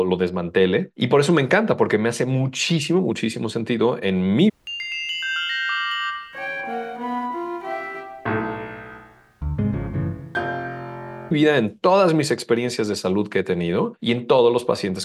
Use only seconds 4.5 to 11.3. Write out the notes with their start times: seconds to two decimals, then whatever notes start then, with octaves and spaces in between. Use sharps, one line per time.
4.67 F7
4.80 C7
4.92 E7
5.09 F#7
5.22 G6
5.36 F6
5.49 A#6
5.69 D6
5.91 F#7
6.34 C#5 G5
6.66 A#3 F#5
6.98 B3 B5
7.33 F4
7.64 G4 E5
8.25 B1 A2
9.42 D2
9.58 G#2 C3 G#3
9.73 G#1 F2 C#3 F3
9.94 F#2 A2 C#3 E3
10.35 F1 F4 G6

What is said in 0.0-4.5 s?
lo desmantele y por eso me encanta, porque me hace muchísimo, muchísimo sentido en mi